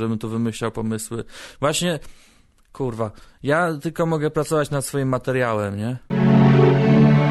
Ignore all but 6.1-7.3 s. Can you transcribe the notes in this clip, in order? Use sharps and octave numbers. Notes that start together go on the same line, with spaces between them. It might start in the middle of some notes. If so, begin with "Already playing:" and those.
Already playing: C#3 F#3 A3
G4
D3 A3 A4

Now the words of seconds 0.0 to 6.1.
żebym tu wymyślał pomysły. Właśnie, kurwa, ja tylko mogę pracować nad swoim materiałem, nie?